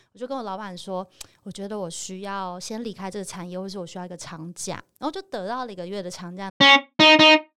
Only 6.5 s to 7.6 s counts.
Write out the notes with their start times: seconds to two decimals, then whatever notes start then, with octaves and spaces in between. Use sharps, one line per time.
6.61 C#4
7.00 D#4
7.19 D#4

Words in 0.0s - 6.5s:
我就跟我老板说，我觉得我需要先离开这个产业，或是我需要一个长假，然后就得到了一个月的长假。